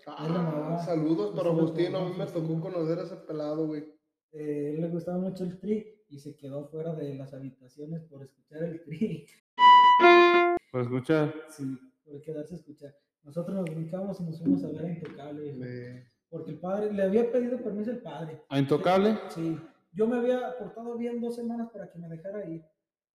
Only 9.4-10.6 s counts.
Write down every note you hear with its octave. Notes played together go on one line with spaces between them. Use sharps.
B5
F4 F5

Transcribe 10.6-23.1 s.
Pues escucha. Sí, por quedarse a escuchar. Nosotros nos brincamos y nos fuimos a ver a Intocable. Porque el padre, le había pedido permiso el padre. ¿A Intocable? Sí, yo me había portado bien dos semanas para que me dejara ir.